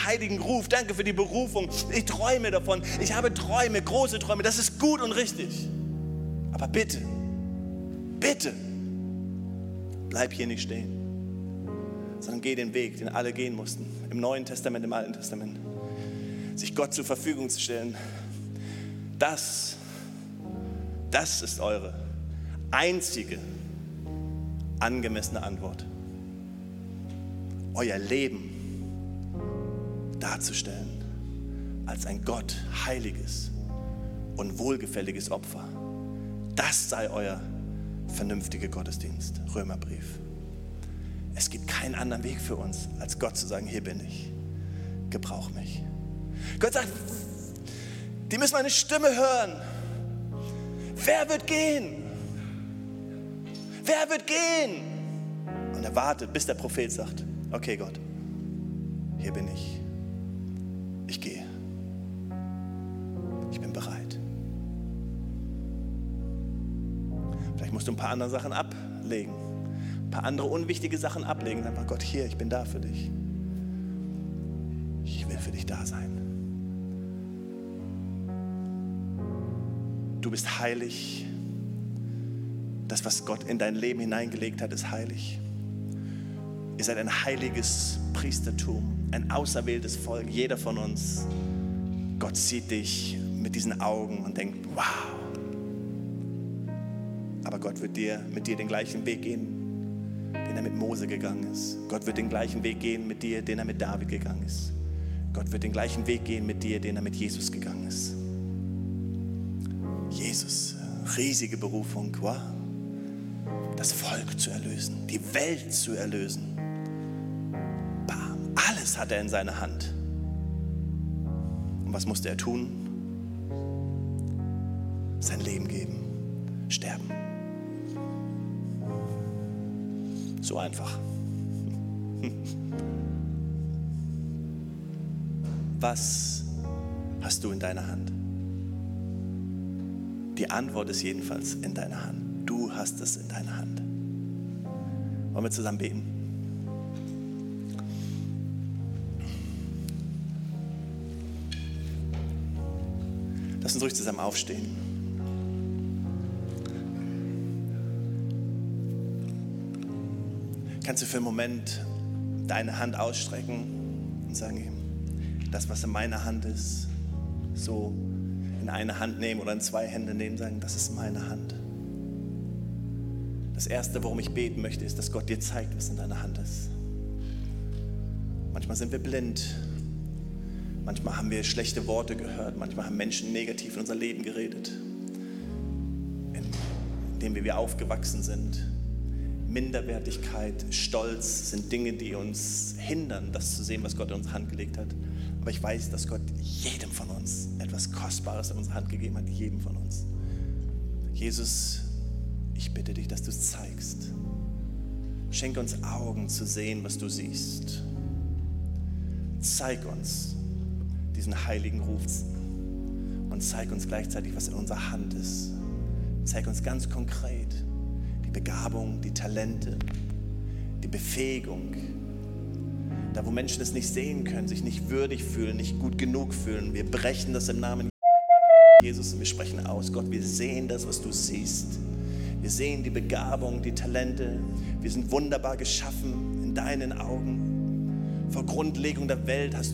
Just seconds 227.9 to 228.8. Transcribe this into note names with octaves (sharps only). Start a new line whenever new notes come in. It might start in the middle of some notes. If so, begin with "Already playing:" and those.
F5
F5
F5
E5